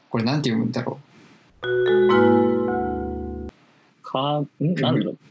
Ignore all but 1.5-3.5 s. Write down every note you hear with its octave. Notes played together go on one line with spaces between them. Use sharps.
B2 F#4
G#3 F#4 A4
G#2 A#3 E4 B4 G#5 F6
D2